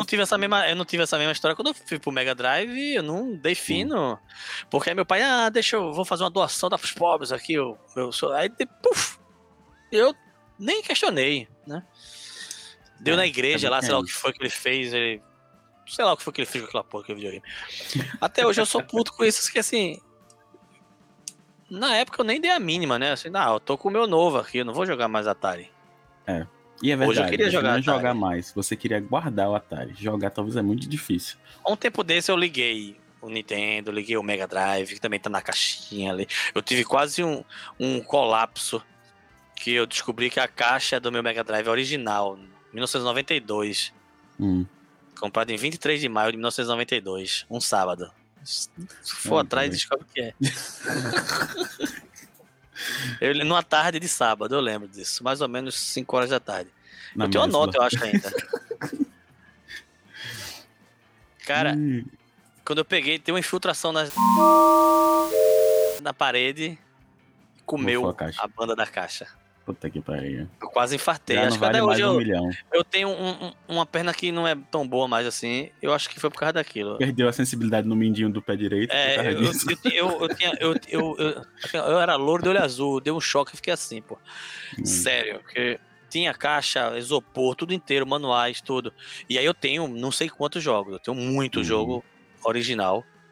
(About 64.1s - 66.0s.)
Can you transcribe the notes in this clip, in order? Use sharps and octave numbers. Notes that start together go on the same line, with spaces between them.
G3 A#3 A#5 C6
E4 D#5 A#5 D6
A4 C5 D#5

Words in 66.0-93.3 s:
na parede, comeu a a banda da caixa. Puta que pariu. Eu quase infartei. Já acho que vale até hoje um eu, milhão. eu tenho um- um- uma perna que não é tão boa mais assim. Eu acho que foi por causa daquilo. Perdeu a sensibilidade no mindinho do pé direito É, eu, eu, eu, eu tinha. Eu, eu, eu, eu era louro de olho azul, deu um choque e fiquei assim, pô. Hum. Sério, porque tinha caixa, isopor, tudo inteiro, manuais, tudo. E aí eu tenho não sei quantos jogos, eu tenho muito Uhum. jogo original.